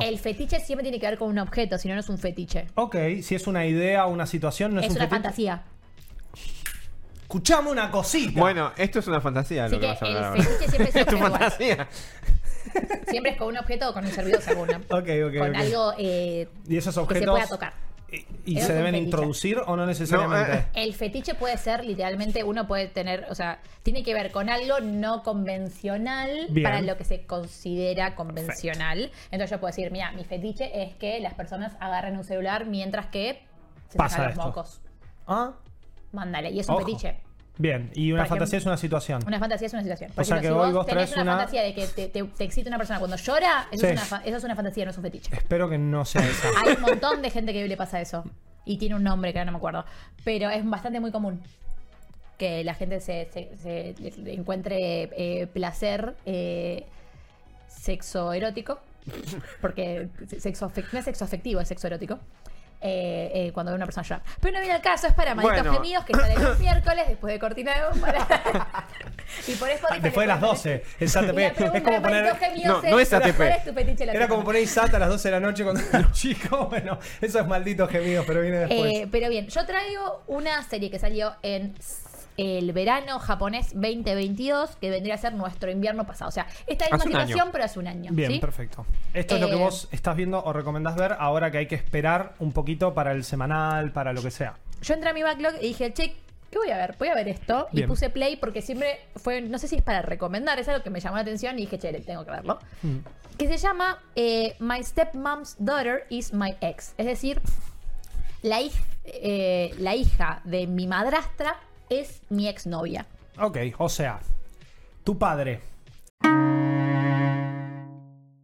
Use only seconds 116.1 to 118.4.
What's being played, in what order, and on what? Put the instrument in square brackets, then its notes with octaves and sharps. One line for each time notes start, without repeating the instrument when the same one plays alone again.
[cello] C#3 [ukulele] D#4